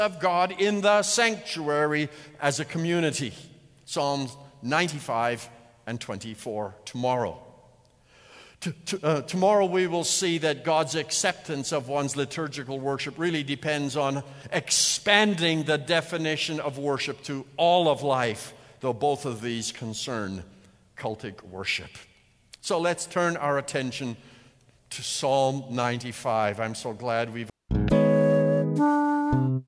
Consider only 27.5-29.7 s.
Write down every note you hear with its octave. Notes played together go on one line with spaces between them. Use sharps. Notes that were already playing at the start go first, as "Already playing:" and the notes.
B1 G#2
D#3 G#3 B3 C#5
D4
C3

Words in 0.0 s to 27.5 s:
of God in the sanctuary as a community. Psalms 95 and 24 tomorrow. To, to, uh, tomorrow, we will see that God's acceptance of one's liturgical worship really depends on expanding the definition of worship to all of life, though both of these concern cultic worship. So let's turn our attention to Psalm 95. I'm so glad we've